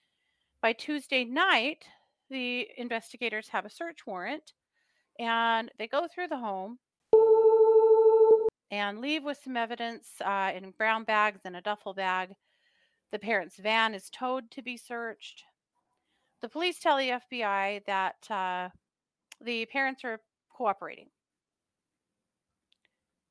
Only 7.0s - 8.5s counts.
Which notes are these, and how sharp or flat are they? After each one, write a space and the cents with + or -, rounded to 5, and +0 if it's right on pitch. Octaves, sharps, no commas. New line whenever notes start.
A4 +15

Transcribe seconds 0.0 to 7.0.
By Tuesday night, the investigators have a search warrant and they go through the home